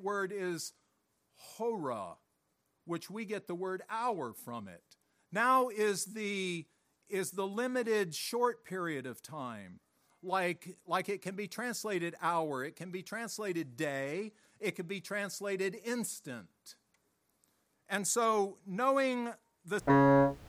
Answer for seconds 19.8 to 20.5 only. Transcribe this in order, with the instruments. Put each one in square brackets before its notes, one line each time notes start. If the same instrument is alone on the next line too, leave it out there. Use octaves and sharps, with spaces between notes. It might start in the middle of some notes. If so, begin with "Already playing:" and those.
[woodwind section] C#3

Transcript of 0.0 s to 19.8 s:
word is hora, which we get the word hour from it. Now is the is the limited short period of time. Like, like it can be translated hour, it can be translated day, it can be translated instant. And so, knowing the